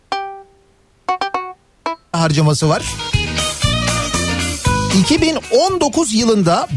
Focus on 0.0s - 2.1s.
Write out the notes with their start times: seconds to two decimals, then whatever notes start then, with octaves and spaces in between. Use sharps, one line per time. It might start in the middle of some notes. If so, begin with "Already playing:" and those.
0.12 G4
1.09 F#4
1.21 G4
1.34 F#4
1.86 E4